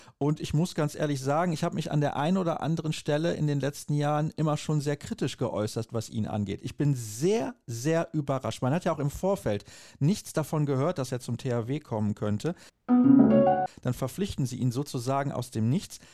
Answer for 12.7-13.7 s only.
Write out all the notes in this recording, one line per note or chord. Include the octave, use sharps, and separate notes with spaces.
B3
C#3
D2
C#5
F#5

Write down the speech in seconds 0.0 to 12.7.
Und ich muss ganz ehrlich sagen, ich habe mich an der einen oder anderen Stelle in den letzten Jahren immer schon sehr kritisch geäußert, was ihn angeht. Ich bin sehr, sehr überrascht. Man hat ja auch im Vorfeld nichts davon gehört, dass er zum THW kommen könnte.